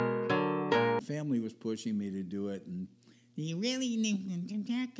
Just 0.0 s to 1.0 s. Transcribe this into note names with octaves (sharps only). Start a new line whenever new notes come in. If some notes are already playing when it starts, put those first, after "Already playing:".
Already playing: B2 G#3 A#4
D3 F#3
A#2 F3 G#3 A#4